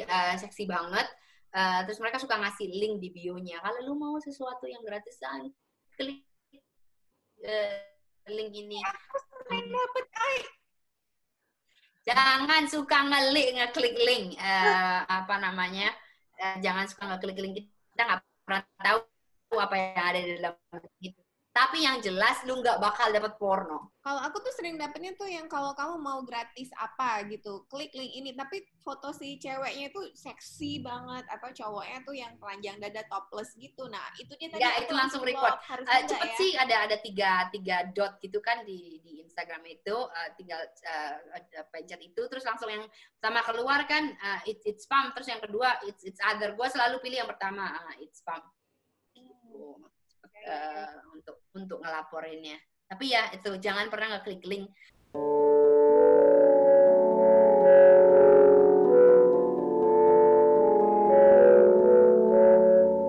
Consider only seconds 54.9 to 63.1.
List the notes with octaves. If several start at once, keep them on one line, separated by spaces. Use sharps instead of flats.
D3
D3
D3
B3
F#3
C#4
F#3
A3
F#3
G#4
F#3
D3
C#3
F#4
F#4
B3
F3
F3
D3
D3
F3
F3
G#3
G#3
F#3
B2
A3
B2
A3
F#3
F#3
F#2